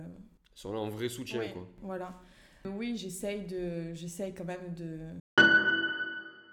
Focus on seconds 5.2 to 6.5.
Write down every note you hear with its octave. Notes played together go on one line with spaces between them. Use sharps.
F#6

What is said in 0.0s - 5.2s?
Elles sont là en vrai soutien quoi. Voilà. Oui, j'essaye de, j'essaye quand même de,